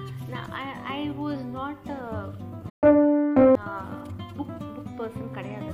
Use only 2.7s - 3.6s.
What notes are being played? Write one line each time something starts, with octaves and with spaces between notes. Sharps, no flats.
D4
C4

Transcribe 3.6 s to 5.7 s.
book book person கிடையாது.